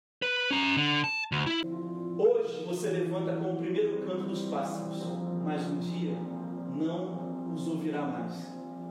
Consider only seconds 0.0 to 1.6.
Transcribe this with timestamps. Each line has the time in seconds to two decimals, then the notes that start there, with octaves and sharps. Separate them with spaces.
0.22 B4
0.51 C#4 A#5
0.77 D3
1.04 A5
1.32 D2
1.46 E4